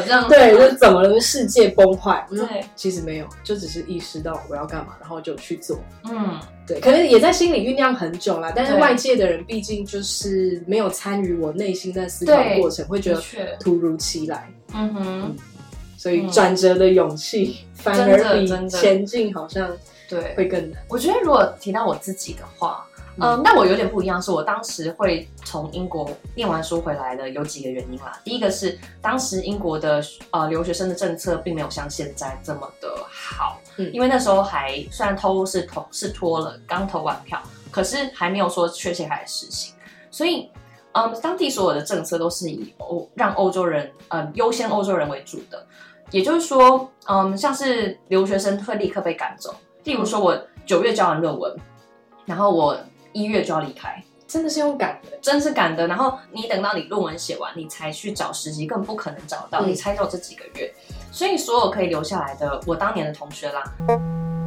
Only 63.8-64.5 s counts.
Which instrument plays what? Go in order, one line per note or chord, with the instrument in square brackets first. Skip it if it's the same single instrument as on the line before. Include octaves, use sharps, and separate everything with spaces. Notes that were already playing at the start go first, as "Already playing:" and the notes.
Already playing: [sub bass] E3
[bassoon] A#3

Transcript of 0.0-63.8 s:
这样对，就是怎么了？世界崩坏？对，其实没有，就只是意识到我要干嘛，然后就去做。嗯，对，可能也在心里酝酿很久啦，但是外界的人毕竟就是没有参与我内心在思考的过程，会觉得突如其来。嗯哼，所以转折的勇气反而比前进好像对会更难。我觉得如果提到我自己的话。嗯，那我有点不一样，是我当时会从英国念完书回来的有几个原因啦。第一个是当时英国的呃留学生的政策并没有像现在这么的好，嗯，因为那时候还虽然偷是投是拖了，刚投完票，可是还没有说确切开始实行，所以嗯，当地所有的政策都是以欧让欧洲人呃优先欧洲人为主的，也就是说，嗯，像是留学生会立刻被赶走，例如说我九月交完论文，然后我。一月就要离开，真的是用赶的，真是赶的。然后你等到你论文写完，你才去找实习，更不可能找到。嗯、你才有这几个月，所以所有可以留下来的，我当年的同学啦，